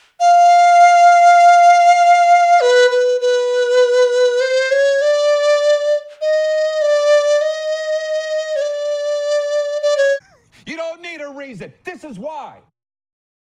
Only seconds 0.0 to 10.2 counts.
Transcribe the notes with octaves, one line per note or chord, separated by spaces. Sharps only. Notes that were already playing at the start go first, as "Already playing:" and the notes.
F5
B4
B4
B4
C5
C#5
D5
D#5
D5
D#5
C#5
D5
D5
C#5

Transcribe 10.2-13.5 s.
you don't need a reason. This is why.